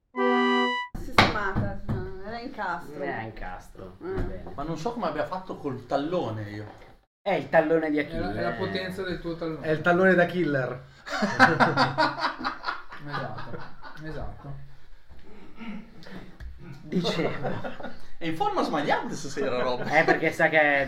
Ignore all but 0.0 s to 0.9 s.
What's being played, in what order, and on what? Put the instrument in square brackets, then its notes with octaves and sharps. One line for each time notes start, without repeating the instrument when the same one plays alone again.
[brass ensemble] B3 [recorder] G4 [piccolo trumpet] B5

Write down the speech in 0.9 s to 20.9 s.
sistemata. Era in castro. È incastro. Va Mm. bene. Ma non so come abbia fatto col tallone io. È il tallone di È Achille. la, è la potenza del tuo È tallone. il tallone da killer. Esatto. Esatto. Dicevo. È in forma sbagliata stasera roba. Eh, perché sa che...